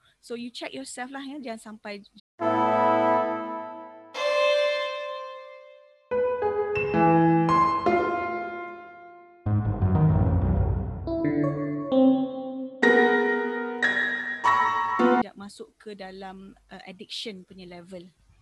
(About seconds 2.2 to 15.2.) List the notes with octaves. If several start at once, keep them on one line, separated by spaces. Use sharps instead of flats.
A2 B3 E4 A4
C5 D5
B4
G#4
E7
E3
C6
F4
G#2
G1
F#2
D#3
A1
F2
B1
G1
E4
D3
C#5
C4
B3 G#4 A#4 A#6
G#6 A#6
A#5 B5 C#6 E6 A#6
B3 F4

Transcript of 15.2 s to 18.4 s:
masuk ke dalam uh, addiction punya level.